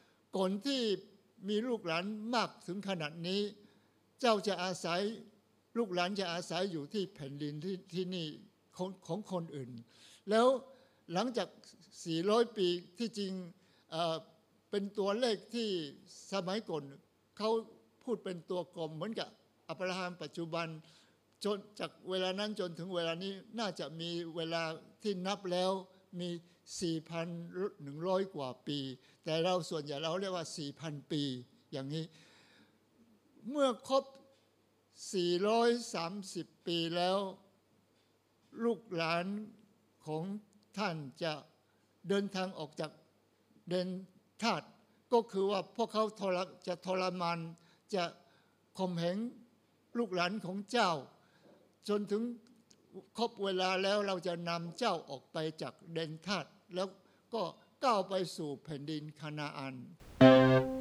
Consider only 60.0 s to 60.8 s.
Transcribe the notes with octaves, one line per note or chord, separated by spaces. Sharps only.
C3 C4